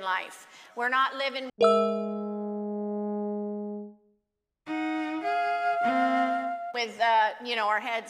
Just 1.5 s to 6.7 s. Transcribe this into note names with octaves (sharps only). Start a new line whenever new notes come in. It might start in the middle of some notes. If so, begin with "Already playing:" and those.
G#3 A#4 E5 E6
D#4 F#5
G#4 F5
A#3 C4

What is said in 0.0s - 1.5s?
life. We're not living